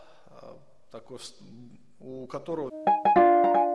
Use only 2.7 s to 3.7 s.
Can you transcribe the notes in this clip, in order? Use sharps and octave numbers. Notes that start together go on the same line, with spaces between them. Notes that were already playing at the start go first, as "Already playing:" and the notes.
Already playing: D#4
G#5
G#5
D4 F4
A#5
G#5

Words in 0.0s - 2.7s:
а, такой, у которого,